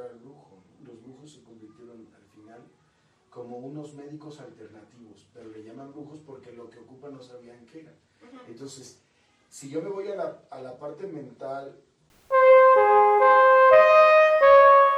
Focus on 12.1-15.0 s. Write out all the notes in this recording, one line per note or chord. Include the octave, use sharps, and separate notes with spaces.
C5
G#4
C5
D#5
C#5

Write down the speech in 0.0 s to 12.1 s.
al brujo. Los brujos se convirtieron al final como unos médicos alternativos, pero le llaman brujos porque lo que ocupan no sabían qué era. Entonces, si yo me voy a la, a la parte mental,